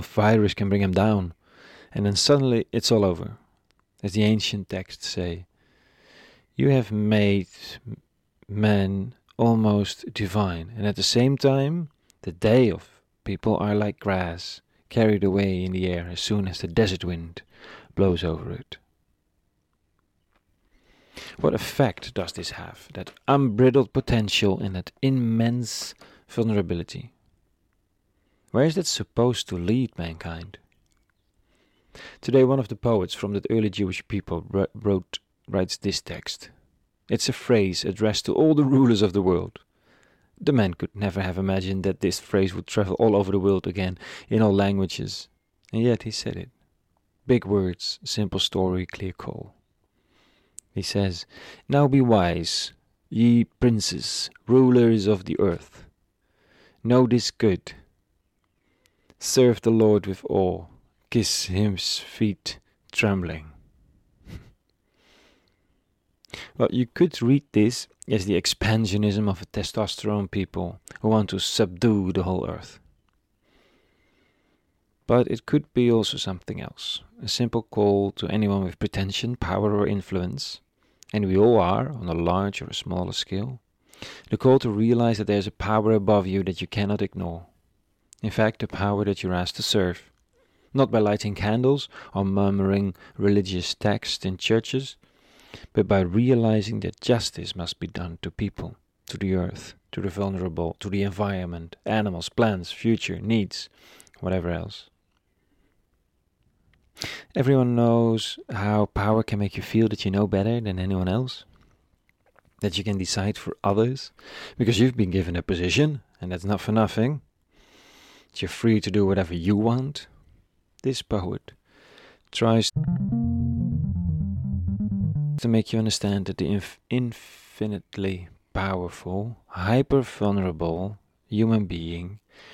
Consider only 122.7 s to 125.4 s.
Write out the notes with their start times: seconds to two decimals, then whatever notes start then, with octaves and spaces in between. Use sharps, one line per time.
122.76 C3 D#3
122.87 C3 F3
123.00 G3
123.08 C3 A#3
123.23 F2
123.39 C3
123.57 C3 F3
123.71 F2 D#3
123.84 F2 G3
123.95 F3
124.04 F2 D#3
124.20 F2 G3
124.36 C3
124.44 G3
124.52 F2
124.67 G#2 G3
124.80 G#2 G#3
124.91 G3
125.00 G#2 D#3
125.15 D3